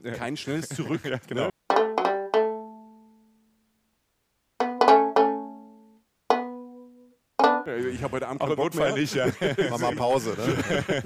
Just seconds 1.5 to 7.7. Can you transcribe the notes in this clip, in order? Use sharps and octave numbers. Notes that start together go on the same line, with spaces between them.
G3
A3
F#3
G3
A3
B3
B3
A3 C#4
A3 C#4
B3
C#4
B3 D4